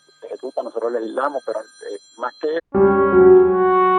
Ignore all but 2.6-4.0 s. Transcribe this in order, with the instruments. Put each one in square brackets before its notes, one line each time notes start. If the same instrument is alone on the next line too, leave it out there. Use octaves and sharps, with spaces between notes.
[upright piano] G3 [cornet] C#4
[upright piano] F#3
[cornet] F#4